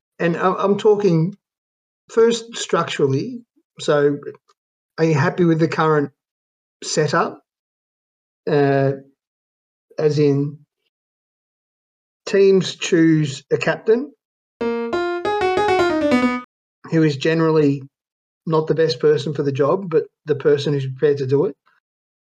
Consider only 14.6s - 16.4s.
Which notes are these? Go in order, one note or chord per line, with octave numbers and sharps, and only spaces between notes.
A#3
F4
G#4
F#4
G#4
F#4
F4
D#4
D4
B3
B3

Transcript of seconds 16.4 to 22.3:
who is generally not the best person for the job, but the person who's prepared to do it.